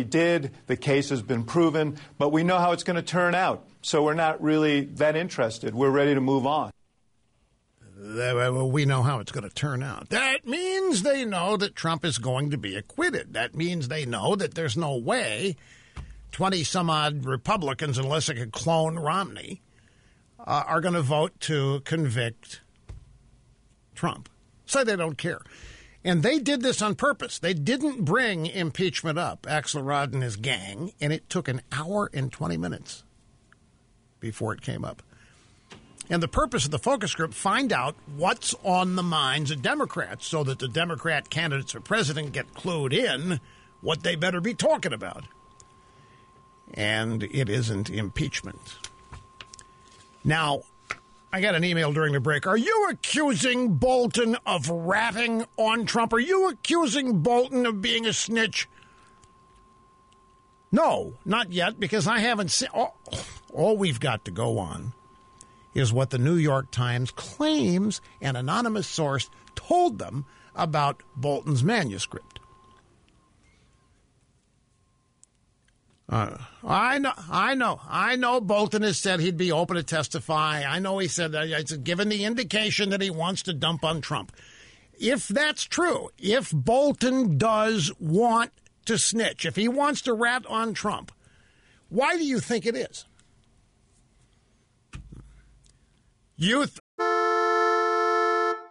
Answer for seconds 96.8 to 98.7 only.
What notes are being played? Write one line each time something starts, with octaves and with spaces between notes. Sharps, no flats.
F4 A4